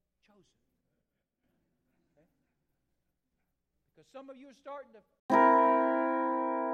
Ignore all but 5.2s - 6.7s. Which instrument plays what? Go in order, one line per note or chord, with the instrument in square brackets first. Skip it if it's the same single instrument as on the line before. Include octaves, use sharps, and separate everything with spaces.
[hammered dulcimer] C4 E4 A#4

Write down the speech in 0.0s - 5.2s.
chosen. Okay? Because some of you are starting to